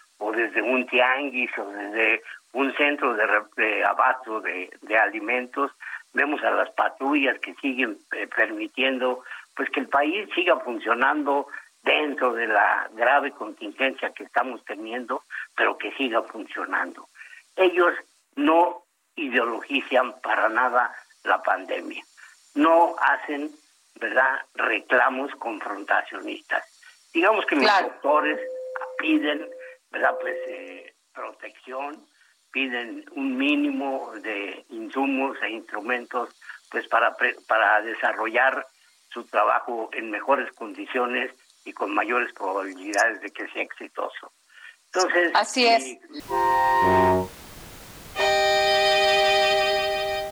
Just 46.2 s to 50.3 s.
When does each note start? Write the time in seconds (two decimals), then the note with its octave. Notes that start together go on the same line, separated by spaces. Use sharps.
46.31 F4 G4 C5 A#5
46.82 F#2
48.16 G4 D#5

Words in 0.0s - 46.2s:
o desde un tianguis o desde un centro de, de abasto de, de alimentos vemos a las patrullas que siguen eh, permitiendo pues que el país siga funcionando dentro de la grave contingencia que estamos teniendo, pero que siga funcionando. Ellos no ideologizan para nada la pandemia, no hacen, ¿verdad?, reclamos confrontacionistas. Digamos que los doctores piden, ¿verdad?, pues eh, protección, piden un mínimo de insumos e instrumentos pues para para desarrollar su trabajo en mejores condiciones y con mayores probabilidades de que sea exitoso. Entonces, así es.